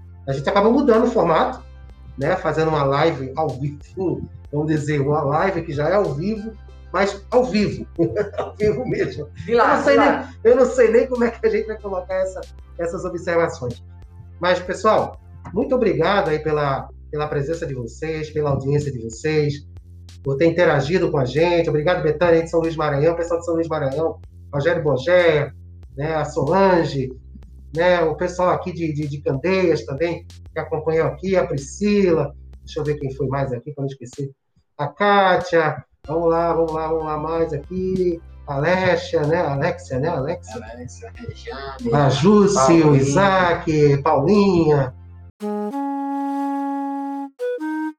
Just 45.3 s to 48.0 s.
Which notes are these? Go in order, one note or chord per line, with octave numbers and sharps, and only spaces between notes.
G#3
C#4
B4
D#4